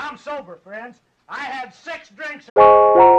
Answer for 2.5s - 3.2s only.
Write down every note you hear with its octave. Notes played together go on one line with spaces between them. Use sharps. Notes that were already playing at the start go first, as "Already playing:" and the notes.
G#4 C5 D#5 G#5 C#6
F4 C5 F#5 A#5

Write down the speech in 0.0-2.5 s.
I'm sober, friends. I had six drinks